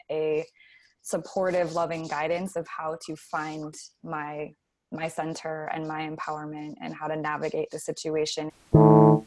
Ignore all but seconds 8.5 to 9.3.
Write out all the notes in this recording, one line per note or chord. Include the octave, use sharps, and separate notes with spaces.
A2 D#3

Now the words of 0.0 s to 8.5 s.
a supportive loving guidance of how to find my my center and my empowerment and how to navigate the situation